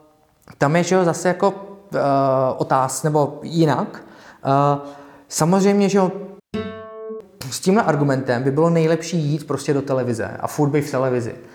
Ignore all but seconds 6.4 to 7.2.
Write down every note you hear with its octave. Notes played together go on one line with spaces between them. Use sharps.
A3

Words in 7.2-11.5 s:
s tímhle argumentem by bylo nejlepší jít prostě do televize a furt být v televizi.